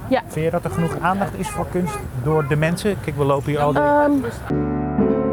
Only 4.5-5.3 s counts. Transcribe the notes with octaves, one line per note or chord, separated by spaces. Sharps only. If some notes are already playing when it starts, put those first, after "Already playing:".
Already playing: D2 D3 F#3 B3
A1 A2 F#3 A3 C4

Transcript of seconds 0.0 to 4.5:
Ja. Vind je dat er genoeg aandacht is voor kunst door de mensen? Kijk, we lopen hier al die, Ehm,